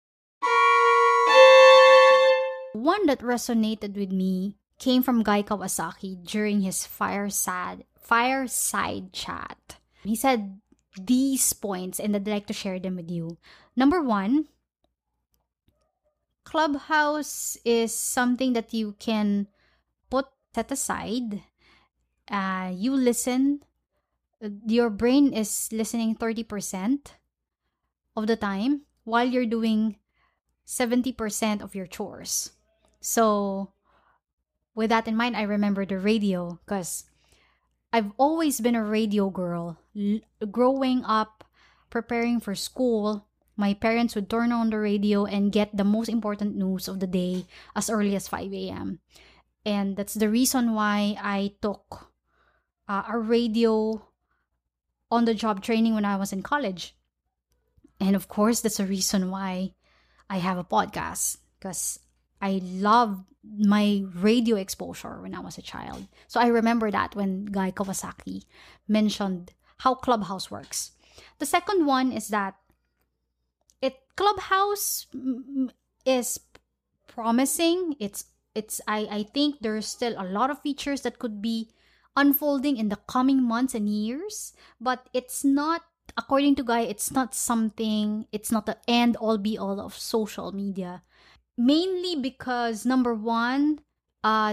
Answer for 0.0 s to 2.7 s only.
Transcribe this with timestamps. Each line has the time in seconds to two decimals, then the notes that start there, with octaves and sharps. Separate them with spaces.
0.43 A#4 B5 C#6
1.27 C5 A5